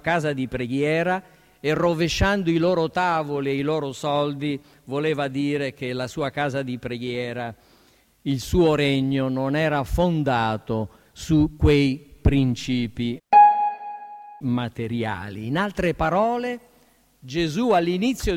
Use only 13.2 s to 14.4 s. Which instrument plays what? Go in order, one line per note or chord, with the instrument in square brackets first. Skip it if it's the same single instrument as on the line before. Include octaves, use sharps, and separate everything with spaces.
[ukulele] G#5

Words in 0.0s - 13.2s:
casa di preghiera e rovesciando i loro tavoli e i loro soldi voleva dire che la sua casa di preghiera, il suo regno non era fondato su quei principi